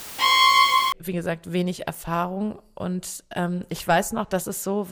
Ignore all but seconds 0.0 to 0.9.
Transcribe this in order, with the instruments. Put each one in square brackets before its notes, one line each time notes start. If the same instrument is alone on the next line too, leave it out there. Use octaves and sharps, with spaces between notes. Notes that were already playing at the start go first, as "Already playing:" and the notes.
[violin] C6 C#6